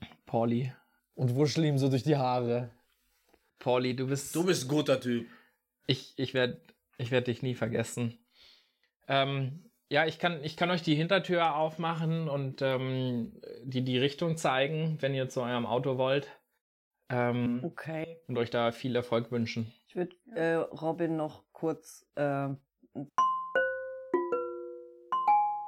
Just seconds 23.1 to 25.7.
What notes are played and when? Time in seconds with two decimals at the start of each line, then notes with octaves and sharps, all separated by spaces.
23.18 C6
23.55 C5
24.14 F4
24.32 B4
25.12 C6
25.28 G#5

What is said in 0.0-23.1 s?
Pauli. Und wuschel ihm so durch die Haare. Pauli, du bist. Du bist ein guter Typ. Ich, ich werde ich werd dich nie vergessen. Ähm, ja, ich kann, ich kann euch die Hintertür aufmachen und ähm, die, die Richtung zeigen, wenn ihr zu eurem Auto wollt. Ähm, okay. Und euch da viel Erfolg wünschen. Ich würde äh, Robin noch kurz äh, einen